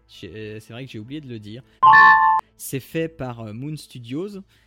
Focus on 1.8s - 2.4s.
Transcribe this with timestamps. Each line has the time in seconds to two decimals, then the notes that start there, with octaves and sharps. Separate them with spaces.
1.83 C6
1.86 A5
1.90 C#6
1.93 A6